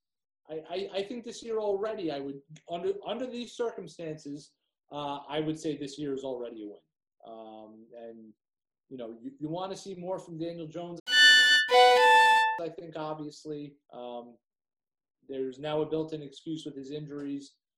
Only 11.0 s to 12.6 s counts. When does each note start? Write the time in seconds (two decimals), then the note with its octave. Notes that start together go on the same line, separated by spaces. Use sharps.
11.11 F#6 A6
11.70 B4 F#5
11.99 A5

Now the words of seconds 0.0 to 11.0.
I, I, I think this year already I would under under these circumstances uh, I would say this year is already a win. Um, and you know you, you want to see more from Daniel Jones.